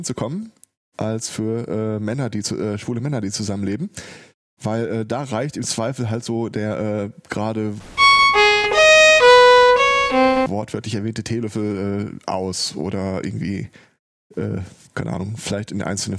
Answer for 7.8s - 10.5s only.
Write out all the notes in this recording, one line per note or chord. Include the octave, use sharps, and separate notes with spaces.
C#6
G#4
D#5
B4
C#5
C4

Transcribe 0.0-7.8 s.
zu kommen, als für äh, Männer, die äh, schwule Männer, die zusammenleben. Weil äh, da reicht im Zweifel halt so der gerade